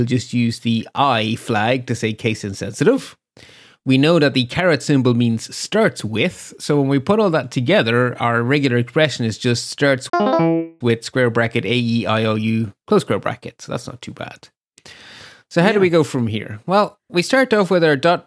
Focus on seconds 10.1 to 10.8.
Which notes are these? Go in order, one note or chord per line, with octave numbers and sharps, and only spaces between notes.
F4
G#3
C4
E4
E3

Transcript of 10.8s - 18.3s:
with square bracket A E I O U close square bracket. So that's not too bad. So how do we go from here? Well, we start off with our dot